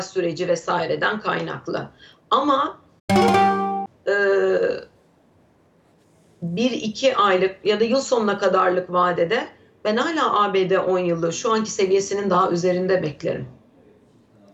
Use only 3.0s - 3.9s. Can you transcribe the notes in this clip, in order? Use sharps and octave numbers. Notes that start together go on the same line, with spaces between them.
G3
F#4
A#4
F4
G4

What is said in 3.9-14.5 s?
e, bir iki aylık ya da yıl sonuna kadarlık vadede ben hala ABD 10 yıllığı şu anki seviyesinin daha üzerinde beklerim.